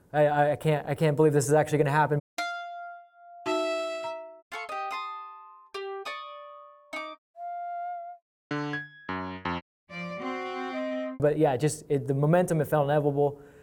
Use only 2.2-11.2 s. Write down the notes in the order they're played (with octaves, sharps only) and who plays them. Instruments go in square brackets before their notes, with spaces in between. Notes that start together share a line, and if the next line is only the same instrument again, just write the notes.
[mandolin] F5
[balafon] D#4 F#4 A5 [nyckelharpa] E5
[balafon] A#5
[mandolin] F4 A4 C#6
G4 D#5
A5 C6 D#6
G4
D5 C#6 D#6
D#4 D6
[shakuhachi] F5
[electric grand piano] D3
G#6
F#2
F2
[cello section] F3 D5
[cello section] C4 [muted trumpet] F#4
[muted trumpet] D#5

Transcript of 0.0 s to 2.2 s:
I, I can't I can't believe this is actually going to happen.